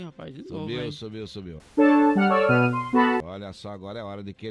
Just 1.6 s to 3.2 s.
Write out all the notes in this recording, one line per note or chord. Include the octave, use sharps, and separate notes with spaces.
D4 A4 C#5 A5
G3 F#5 F6
A4 C#5 D5 C#6 E6 F6
B2 B3 F6 D#7
C6
B3 F#4 A4 A5 B5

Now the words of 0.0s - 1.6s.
rapaz. De novo, Subiu, hein? subiu, subiu.